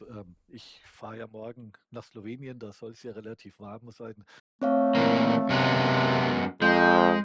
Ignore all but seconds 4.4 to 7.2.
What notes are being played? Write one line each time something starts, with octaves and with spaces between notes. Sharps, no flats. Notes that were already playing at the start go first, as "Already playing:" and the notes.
A3 C4 C#5 F5
A#2 E3 A#3
F#2 C3 G#3 B3
F2 G#3 C5 G6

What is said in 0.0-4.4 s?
Ähm, ich fahre ja morgen nach Slowenien, da soll es ja relativ warm sein.